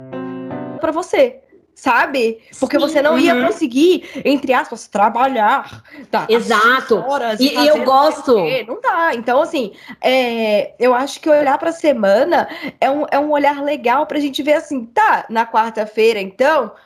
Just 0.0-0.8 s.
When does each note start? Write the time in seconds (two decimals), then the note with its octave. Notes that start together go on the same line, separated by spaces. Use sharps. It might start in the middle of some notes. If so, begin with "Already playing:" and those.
Already playing: C3
0.12 F#3 C4
0.51 C3 B3 D4